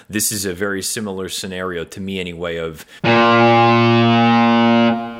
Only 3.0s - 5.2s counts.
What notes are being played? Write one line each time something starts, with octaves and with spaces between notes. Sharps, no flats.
A#2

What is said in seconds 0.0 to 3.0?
This is a very similar similar scenario to me anyway of